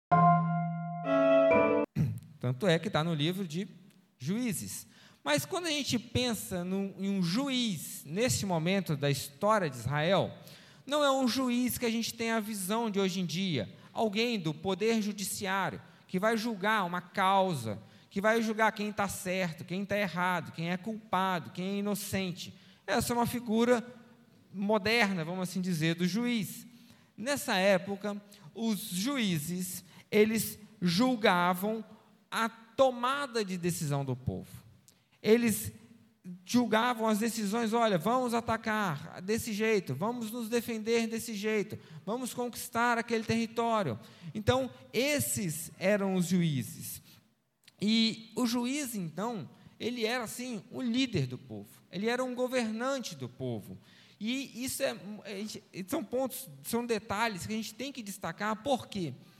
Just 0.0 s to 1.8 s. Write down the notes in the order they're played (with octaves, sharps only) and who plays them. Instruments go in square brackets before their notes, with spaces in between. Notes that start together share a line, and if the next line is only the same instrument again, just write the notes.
[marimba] E3 [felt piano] F5 C6
[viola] C#4 E5
[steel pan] A3 B4 [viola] D4 [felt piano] D7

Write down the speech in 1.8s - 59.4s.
tanto é que está no livro de Juízes. Mas quando a gente pensa num, em um juiz nesse momento da história de Israel, não é um juiz que a gente tem a visão de hoje em dia, alguém do poder judiciário que vai julgar uma causa, que vai julgar quem está certo, quem está errado, quem é culpado, quem é inocente. Essa é uma figura moderna, vamos assim dizer, do juiz. Nessa época, os juízes, eles julgavam a tomada de decisão do povo. Eles julgavam as decisões, olha, vamos atacar desse jeito, vamos nos defender desse jeito, vamos conquistar aquele território. Então, esses eram os juízes. E o juiz, então, ele era assim, o líder do povo, ele era um governante do povo. E isso é, são pontos, são detalhes que a gente tem que destacar, porque